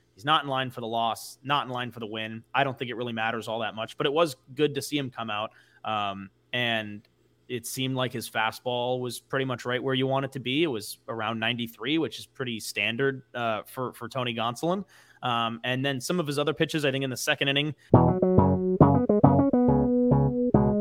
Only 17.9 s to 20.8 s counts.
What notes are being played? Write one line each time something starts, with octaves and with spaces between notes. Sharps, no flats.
E2 B2 E3
F#3
F#3
F#2 C#3
F#2 C#3 G#3
B3
G#3
F#2 C#3 B3
C#4
B3
C#2 C#3
C#2 C#3
C#2 B2 G#3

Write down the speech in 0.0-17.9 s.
He's not in line for the loss, not in line for the win. I don't think it really matters all that much, but it was good to see him come out. Um, and it seemed like his fastball was pretty much right where you want it to be. It was around 93, which is pretty standard uh, for for Tony Gonsolin. Um, and then some of his other pitches, I think in the second inning,